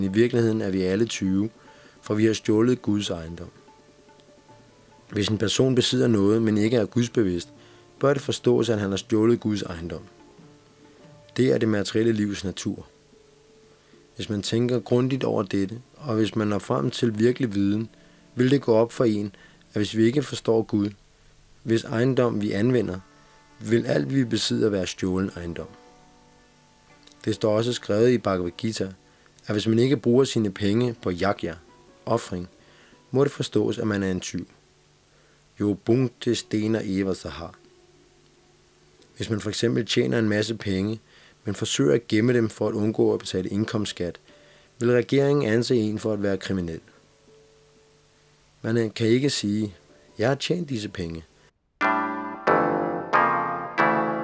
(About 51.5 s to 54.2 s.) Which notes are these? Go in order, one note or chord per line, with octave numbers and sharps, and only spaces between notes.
A2 G3 D4
G1 F2 E3 A3
F2 C#3 F3 A#3
D2 C#3 E3 A3 E4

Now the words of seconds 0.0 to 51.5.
i virkeligheden er vi alle 20, for vi har stjålet Guds ejendom. Hvis en person besidder noget, men ikke er gudsbevidst, bør det forstås, at han har stjålet Guds ejendom. Det er det materielle livs natur. Hvis man tænker grundigt over dette, og hvis man når frem til virkelig viden, vil det gå op for en, at hvis vi ikke forstår Gud, hvis ejendom vi anvender, vil alt vi besidder være stjålen ejendom. Det står også skrevet i Bhagavad Gita, at hvis man ikke bruger sine penge på yakya, offring, må det forstås, at man er en tyv. Jo bunte stener eva har. Hvis man for eksempel tjener en masse penge, men forsøger at gemme dem for at undgå at betale indkomstskat, vil regeringen anse en for at være kriminel. Man kan ikke sige, jeg har tjent disse penge.